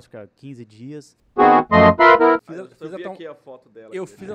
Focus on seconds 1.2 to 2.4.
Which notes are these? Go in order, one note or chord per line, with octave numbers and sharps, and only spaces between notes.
D#3 B3 C4 F#4 G#4
F#2 F3 A3 D#5 C6
F4 A#4 B4 E5 B5 C6
B3 E4 A#4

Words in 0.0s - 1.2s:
acho que há 15 dias.